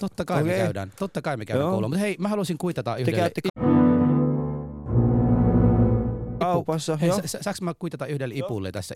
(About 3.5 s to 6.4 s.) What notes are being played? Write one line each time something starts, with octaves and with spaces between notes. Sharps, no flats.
F#2 D3 E3 B3
D2
F1 A#1 A2 B3